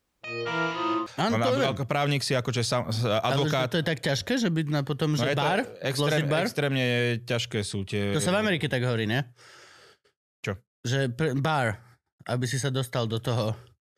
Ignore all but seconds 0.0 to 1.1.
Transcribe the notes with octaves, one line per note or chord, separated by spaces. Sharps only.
A#2 D#5
A#2 E3 E4 A#4 F5 D6
A2 F4 C5 A#5 D#6